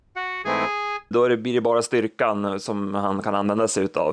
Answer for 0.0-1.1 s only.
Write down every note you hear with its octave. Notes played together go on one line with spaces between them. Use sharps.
F#4 F#5
G#2 E3 A3 C4 E4 G#4 G#5